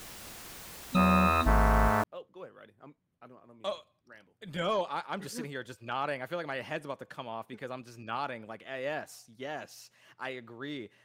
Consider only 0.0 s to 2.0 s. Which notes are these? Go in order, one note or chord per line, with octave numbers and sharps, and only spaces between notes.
E2 F#3 D#6 E6
G#1 G#2 A3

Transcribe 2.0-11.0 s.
Oh, go ahead, Roddy. I'm. I don't. I don't mean Oh, ramble. No, I, I'm just sitting here just nodding. I feel like my head's about to come off because I'm just nodding. Like, "Eh, yes, yes, I agree.